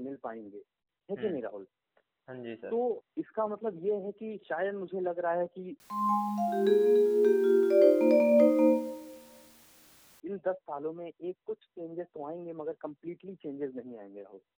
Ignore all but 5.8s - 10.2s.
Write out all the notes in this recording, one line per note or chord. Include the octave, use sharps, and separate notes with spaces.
G#3 C6
G#3 G#5
G#3
F5
F4 G4
A#3 G#4
A#3
G#4
F4
A#3 G4
F4
F4
D5
D#4 C5
A#3
D5
A#3
D#4 C5
A#3